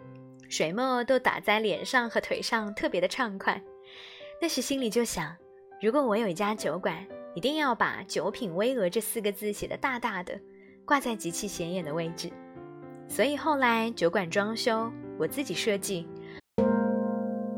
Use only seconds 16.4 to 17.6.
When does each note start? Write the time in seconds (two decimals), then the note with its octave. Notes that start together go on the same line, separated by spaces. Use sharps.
16.58 G#3 A#3 A#4 C5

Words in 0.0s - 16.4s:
水墨都打在脸上和腿上，特别的畅快。那时心里就想，如果我有一家酒馆，一定要把“九品巍峨”这四个字写得大大的，挂在极其显眼的位置。所以后来酒馆装修，我自己设计，